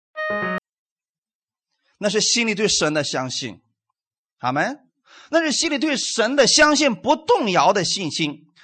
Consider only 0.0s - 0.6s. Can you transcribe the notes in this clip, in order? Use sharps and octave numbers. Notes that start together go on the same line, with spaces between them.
D#5
G#3
F#3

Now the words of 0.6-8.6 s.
那是心里对神的相信，阿门。那是心里对神的相信不动摇的信心。